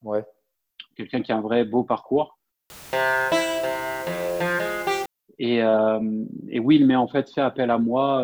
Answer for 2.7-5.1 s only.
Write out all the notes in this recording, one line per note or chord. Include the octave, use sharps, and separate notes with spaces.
C3
E4
C3
F2
F3
G#3
G4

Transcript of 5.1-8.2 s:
Et, euh, et Will m'a en fait fait appel à moi.